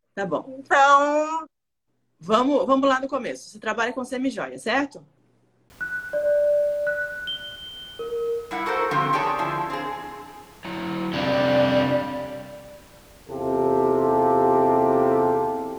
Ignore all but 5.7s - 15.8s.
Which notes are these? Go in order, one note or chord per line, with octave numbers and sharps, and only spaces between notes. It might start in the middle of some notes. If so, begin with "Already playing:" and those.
F#6
D5
F#6
G7
A#4
G3 E4 F#5
F#4 A4 A#4 C5
D3 F3 G3 B3 C4
G4 G#4 C#5 D5 A5
D3 F3 E4
C4 G#4
F#3 E4 A#5
F2 C3 G3 D4 D5
E2 C3 F4 G4 A4